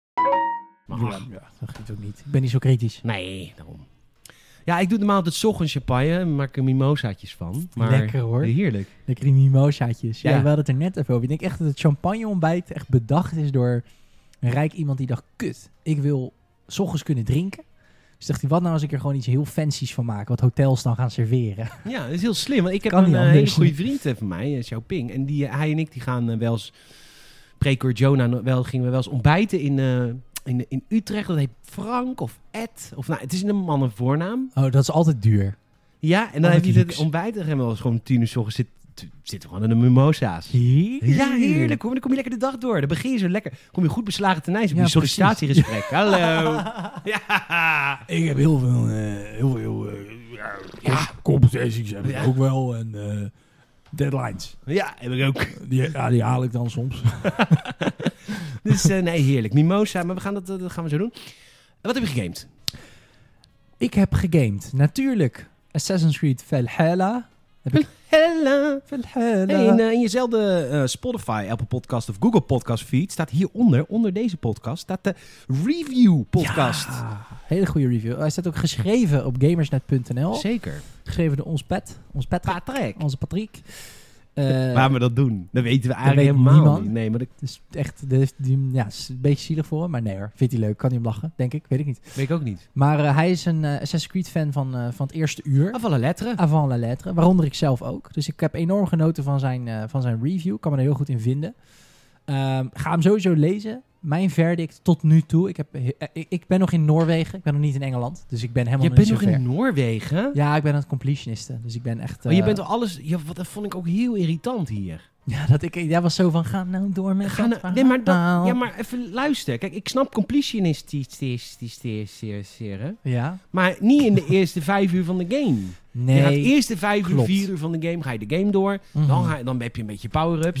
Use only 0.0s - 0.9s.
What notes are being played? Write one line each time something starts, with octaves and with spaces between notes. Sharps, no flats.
B5
C#5
A#5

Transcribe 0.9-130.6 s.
Maar Ja, ja, dat geeft ook niet. Ik ben niet zo kritisch. nee, daarom. Ja, ik doe normaal altijd ochtends champagne. Maak er mimosaatjes van. Maar Lekker hoor. Heerlijk. Lekker die mimosaatjes. Ja, Ja. we hadden het er net even over. Ik denk echt dat het champagne ontbijt echt bedacht is door een rijk iemand die dacht, kut, ik wil 's ochtends kunnen drinken. Dus dacht hij, wat nou als ik er gewoon iets heel fancies van maak, wat hotels dan gaan serveren. Ja, dat is heel slim. Want ik heb Kan een eh, hele goede vriend eh, van mij, eh, Xiaoping. En die, hij en ik die gaan wel eens... Precor Jonah, wel, gingen we wel eens ontbijten in, eh, in, in Utrecht. Dat heet Frank of Ed. Of nou, het is een man een voornaam. Oh, dat is altijd duur. Ja, en dan heb je het ontbijt. We wel eens gewoon tien uur ochtends zitten, zitten gewoon in de mimosa's. Heerlijk. Ja, heerlijk hoor. Dan kom je lekker de dag door. Dan begin je zo lekker. Kom je goed beslagen ten ijs op Ja, je sollicitatiegesprek. Hallo. ja. Ik heb heel veel, heel veel Ja. competities heb ik ook wel en deadlines. Ja, heb ik ook. Die, ja, die haal ik dan soms. Dus eh, nee, heerlijk. Mimosa, maar we gaan dat, eh, dat gaan we zo doen. Wat heb je gegamed? Ik heb gegamed. Natuurlijk. Assassin's Creed Valhalla. Hello. Valhalla. Hey, in, eh, in jezelfde Spotify, Apple Podcast of Google Podcast feed staat hieronder, onder deze podcast, staat de review podcast. Ja, hele goede review. Hij staat ook geschreven op gamersnet.nl. Zeker. Geschreven door ons pet. Ons Patrick. Patrick. Onze Patrick. Eh, Waar we dat doen, dat weten we eigenlijk weet helemaal niemand. niet. Nee, maar dat het is echt de, die, ja, het is een beetje zielig voor hem. Maar nee hoor, vindt hij leuk. Kan hij hem lachen, denk ik. Weet ik niet. weet ik ook niet. Maar eh, hij is een eh, Assassin's Creed fan van, eh, van het eerste uur. Af alle letteren. Avant la lettre. Waaronder ik zelf ook. Dus ik heb enorm genoten van zijn, eh, van zijn review. Kan me er heel goed in vinden. Ehm, ga hem sowieso lezen. Mijn verdict tot nu toe. Ik, heb, he- eh, ik, ik ben nog in Noorwegen. Ik ben nog niet in Engeland. Dus ik ben helemaal Je bent nog in. Noorwegen? Ja, ik ben aan het completionisten. Dus ik ben echt... Maar je eh, bent wel alles... Ja, wat, dat vond ik ook heel irritant hier. Ja, dat ik... Jij was zo van, ga nou door met Ga nou- nee, maar, dat, ja, maar even luister. Kijk, ik snap completionistiseren. Ja? Maar niet in de eerste vijf uur van de game. Nee. Je gaat eerst de vijf uur, klopt. vier uur van de game, ga je de game door. Mhm. Dan, ga je, dan heb je een beetje power-ups.